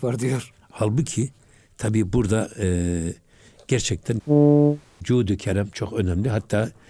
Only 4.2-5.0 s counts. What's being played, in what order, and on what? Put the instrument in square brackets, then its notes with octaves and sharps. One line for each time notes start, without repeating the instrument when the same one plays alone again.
[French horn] D3